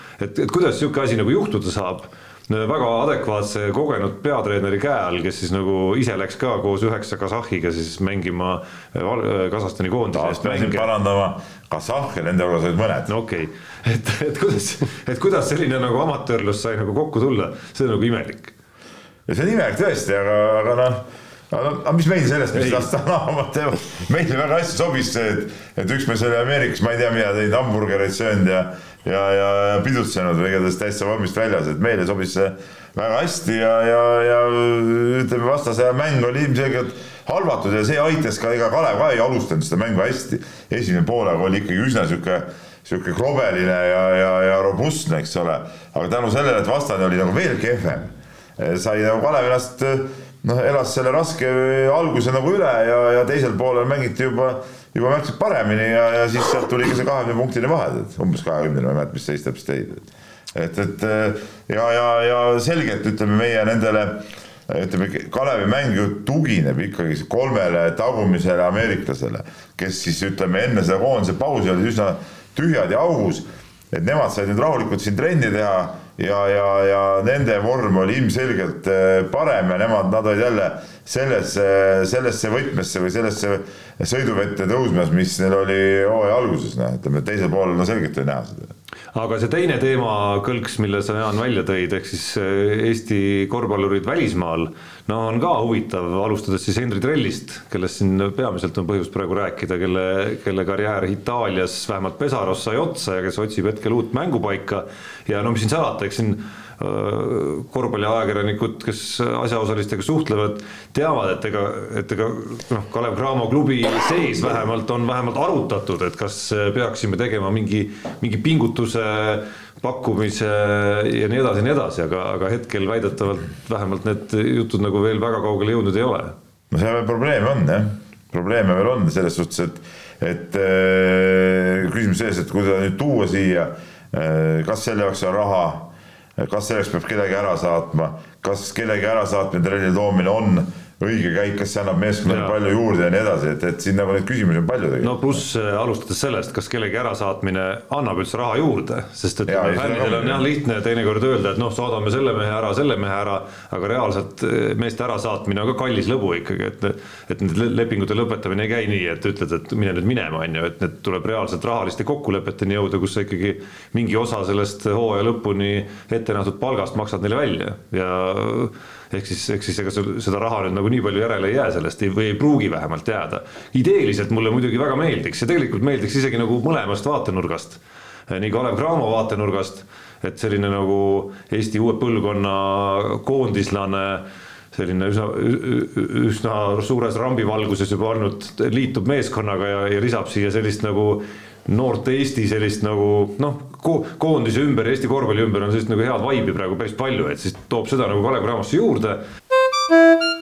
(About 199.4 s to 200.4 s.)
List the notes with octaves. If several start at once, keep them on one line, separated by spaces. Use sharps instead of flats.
C5
D6
E4
F6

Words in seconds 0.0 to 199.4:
et, et kuidas niisugune asi nagu juhtuda saab väga adekvaatse kogenud peatreeneri käe all, kes siis nagu ise läks ka koos üheksa Kasahhiga siis mängima äh, äh, Kasahstani koondise eest mänge. parandama Kasahhe, nende hulgas olid mõned. no okei okay., et, et kuidas, et kuidas selline nagu amatöörlus sai nagu kokku tulla, see on nagu imelik. ja see on imelik tõesti, aga, aga noh aga mis meil sellest, mis Astana teevad, meile väga hästi sobis see, et, et üks mees oli Ameerikas, ma ei tea, mida teinud, hamburgereid söönud ja ja, ja pidutsenud või igatahes täitsa vormist väljas, et meile sobis see väga hästi ja, ja, ja ütleme, vastase mäng oli ilmselgelt halvatud ja see aitas ka, ega Kalev ka ei alustanud seda mängu hästi. esimene poolaeg oli ikkagi üsna sihuke, sihuke krobeline ja, ja, ja robustne, eks ole. aga tänu sellele, et vastane oli nagu veel kehvem, sai nagu Kalev ennast noh, elas selle raske alguse nagu üle ja, ja teisel poolel mängiti juba juba märksa paremini ja, ja siis sealt tuli ka see kahekümne punktine vahe, umbes kahekümnene, ma ei mäleta, mis seis täpselt tõid. et, et ja, ja, ja selgelt ütleme meie nendele ütleme, Kalevi mäng ju tugineb ikkagi kolmele tagumisele ameeriklasele, kes siis ütleme enne seda koondise pausi olid üsna tühjad ja augus. et nemad said nüüd rahulikult siin trenni teha ja, ja, ja nende vorm oli ilmselgelt eh, parem ja nemad, nad olid jälle sellesse, sellesse võtmesse või sellesse sõiduvette tõusmas, mis neil oli hooaja alguses, noh, ütleme teisel poolel no selgelt oli näha seda. aga see teine teema kõlks, mille sa, Jaan, välja tõid, ehk siis eh, Eesti korvpallurid välismaal, no on ka huvitav, alustades siis Henri Trellist, kellest siin peamiselt on põhjust praegu rääkida, kelle, kelle karjäär Itaalias vähemalt Pesaros sai otsa ja kes otsib hetkel uut mängupaika ja no mis siin salata, eks siin korvpalliajakirjanikud, kes asjaosalistega suhtlevad, teavad, et ega, et ega noh, Kalev Cramo klubi sees vähemalt on vähemalt arutatud, et kas peaksime tegema mingi, mingi pingutuse pakkumise ja nii edasi ja nii edasi, aga, aga hetkel väidetavalt vähemalt need jutud nagu veel väga kaugele jõudnud ei ole. no seal probleeme on jah, probleeme veel on selles suhtes, et, et äh, küsimus selles, et kui ta nüüd tuua siia äh,, kas selle jaoks on raha kas selleks peab kedagi ära saatma, kas kellegi ärasaatmine, trellile toomine on õige käik, kas see annab meeskonnale palju juurde ja nii edasi, et, et siin nagu neid küsimusi on palju tegelikult. no pluss äh, alustades sellest, kas kellegi ärasaatmine annab üldse raha juurde, sest et fännidel on jah lihtne teinekord öelda, et noh, saadame selle mehe ära, selle mehe ära, aga reaalselt äh, meeste ärasaatmine on ka kallis lõbu ikkagi, et et need lepingute lõpetamine ei käi nii, et ütled, et mine nüüd minema, on ju, et need tuleb reaalselt rahaliste kokkulepeteni jõuda, kus sa ikkagi mingi osa sellest hooaja lõpuni ette nähtud palgast maksad neile välja. Ja ehk siis, ehk siis ega seda raha nüüd nagu nii palju järele ei jää sellest või ei pruugi vähemalt jääda. ideeliselt mulle muidugi väga meeldiks ja tegelikult meeldiks isegi nagu mõlemast vaatenurgast. nii Kalev Cramo vaatenurgast, et selline nagu Eesti uue põlvkonna koondislane selline üsna, üsna suures rambivalguses juba olnud, liitub meeskonnaga ja, ja lisab siia sellist nagu noort Eesti sellist nagu noh ko, koondise ümber, Eesti korvpalli ümber on sellist nagu head vaibi praegu päris palju, et siis toob seda nagu Kalev Cramosse juurde